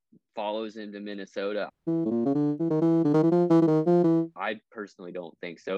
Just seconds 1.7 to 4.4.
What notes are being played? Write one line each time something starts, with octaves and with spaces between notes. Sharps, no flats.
E3
A2
A#2
C#3
D3
E3
D#3
E3
D3
D#3
E3
F3
E3
E3
D#3
F3
E3